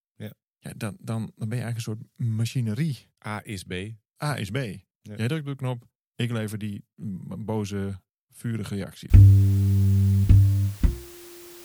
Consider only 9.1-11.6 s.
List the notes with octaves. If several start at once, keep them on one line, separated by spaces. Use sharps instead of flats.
G2
G2
F4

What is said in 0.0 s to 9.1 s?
Ja. Ja, dan, dan, dan ben je eigenlijk een soort machinerie. A is B. A is B. Ja. Jij drukt op de knop, ik lever die boze, vurige reactie.